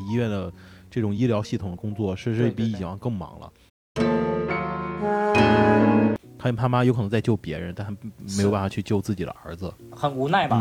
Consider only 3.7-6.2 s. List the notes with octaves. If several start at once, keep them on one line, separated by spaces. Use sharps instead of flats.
D#2 F3 A3 A4
F#3 F4 C#7
G#3
E1 A2 D4 F#4 D#7
A3 A#3 C#4